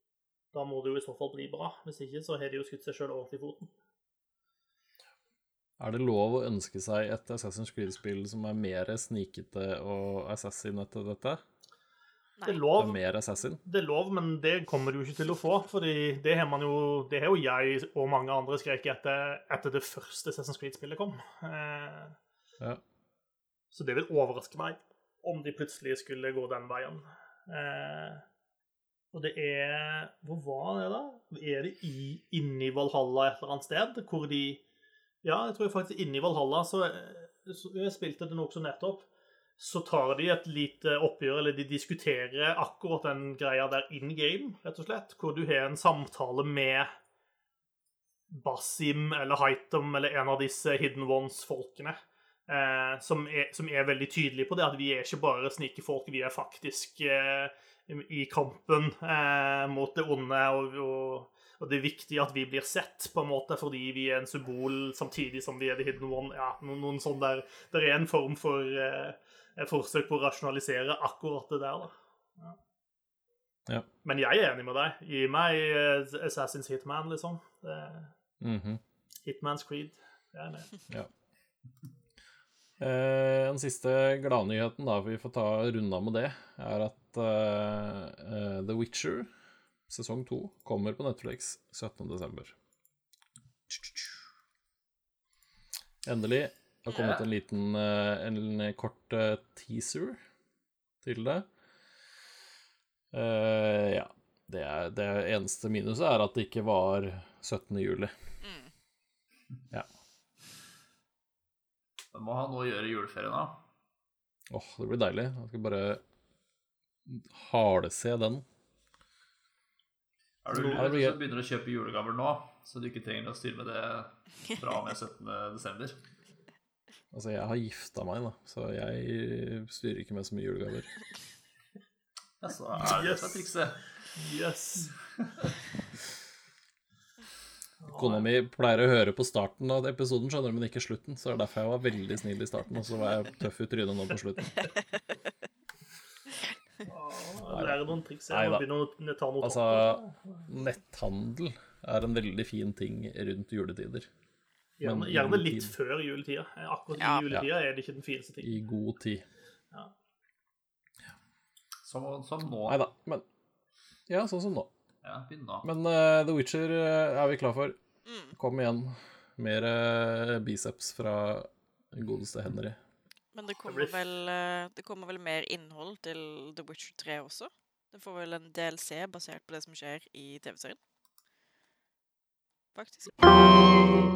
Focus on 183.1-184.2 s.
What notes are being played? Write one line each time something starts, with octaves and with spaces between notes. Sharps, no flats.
E2 F#3 F4 G4 C6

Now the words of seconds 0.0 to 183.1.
da må det jo i så fall bli bra. Hvis ikke så har de jo skutt seg sjøl ordentlig i foten. Er det lov å ønske seg et Assassin's Creed-spill som er mer snikete og assassin etter dette? Det er lov, Det er mer assassin? det er lov, men det kommer du ikke til å få. fordi det har man jo Det har jo jeg og mange andre skreket etter etter det første Assassin's Creed-spillet kom. Eh, Ja. Så det vil overraske meg om de plutselig skulle gå den veien. Eh, og det er Hvor var det, da? Er det i, inni Valhalla et eller annet sted? Hvor de Ja, jeg tror faktisk inni Valhalla, så, så Jeg spilte det nokså nettopp. Så tar de et lite oppgjør, eller de diskuterer akkurat den greia der in game, rett og slett. Hvor du har en samtale med Basim eller Haitam eller en av disse Hidden Ones-folkene. Eh, som, er, som er veldig tydelig på det at vi er ikke bare snikefolk, vi er faktisk eh, i kampen eh, mot det onde, og, og, og det er viktig at vi blir sett, på en måte, fordi vi er en symbol samtidig som vi er the hidden one. Ja, noen, noen sånn der, Det er en form for eh, forsøk på å rasjonalisere akkurat det der, da. Ja. Men jeg er enig med deg. Gi meg eh, Assassin's Hitman, liksom. Det, Mhm. Hitman's Creed. Jeg er med. Ja. Eh, den siste gladnyheten, da, vi får ta runda med det, er at eh, eh, The Witcher sesong to kommer på Netflix 17.12. Endelig har kommet en liten eh, en kort eh, teaser til det. Eh, ja. Det, er, det eneste minuset er at det ikke var 17. juli. Ja. Da må han nå gjøre juleferien, da. Åh, det blir deilig. Jeg skal bare halese den. Er du lurer, så begynner du å kjøpe julegaver nå, så du ikke trenger å styre med det fra og med 17. desember. Altså, jeg har gifta meg, da, så jeg styrer ikke med så mye julegaver. Ja, så er det yes. trikset. Yes. Kona mi pleier å høre på starten av episoden, skjønner du, men ikke slutten. Så det er derfor jeg var veldig snill i starten, og så var jeg tøff i trynet nå på slutten. Lære noen triks. Jeg må begynne å ta noe Altså, netthandel er en veldig fin ting rundt juletider. Gjerne, gjerne litt tid. før juletida. Akkurat Ja. i juletida er det ikke den fineste ting. I god tid. Som, som nå. Nei da, men Ja, sånn som nå. Ja, begynn da. Men uh, The Witcher eh, er vi klar for. Kom igjen. Mer uh, biceps fra godeste Henry. Men det kommer, vel, det kommer vel mer innhold til The Witcher 3 også? Det får vel en DLC basert på det som skjer i TV-serien? Faktisk.